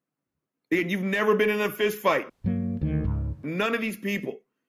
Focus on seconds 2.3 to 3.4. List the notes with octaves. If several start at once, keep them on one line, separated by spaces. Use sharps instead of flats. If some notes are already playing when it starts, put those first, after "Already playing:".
G2 F#3 A#3
D2 D#3
C#2 G#2